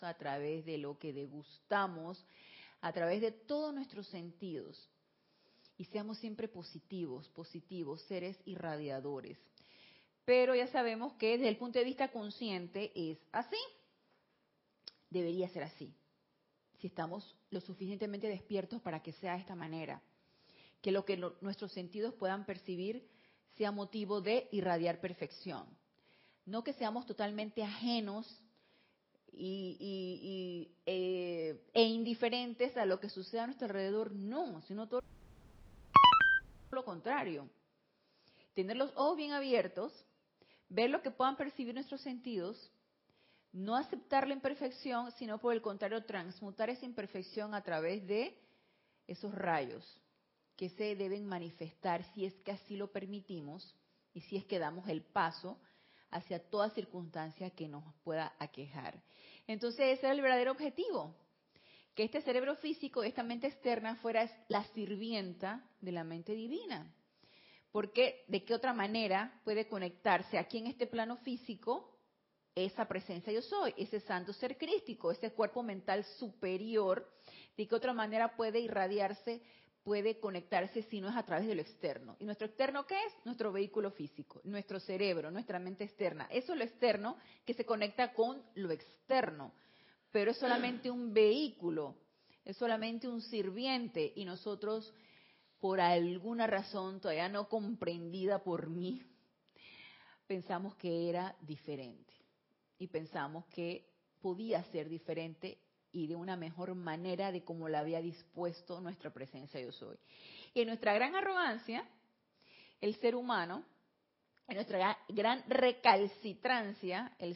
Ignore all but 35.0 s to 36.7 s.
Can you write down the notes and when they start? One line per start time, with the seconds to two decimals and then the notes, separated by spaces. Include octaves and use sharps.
35.96 C#6
36.04 B5
36.12 E6
36.21 G6